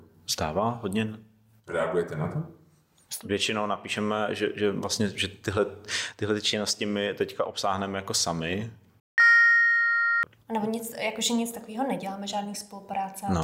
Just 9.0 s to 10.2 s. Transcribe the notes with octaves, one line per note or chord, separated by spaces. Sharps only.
F6 A#6